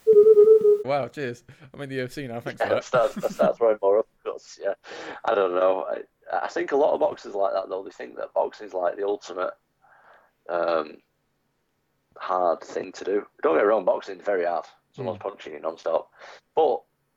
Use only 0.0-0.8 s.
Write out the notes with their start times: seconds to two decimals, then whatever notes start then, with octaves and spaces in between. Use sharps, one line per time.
0.07 A4
0.14 G#4
0.24 A4
0.35 G#4
0.45 A4
0.62 G#4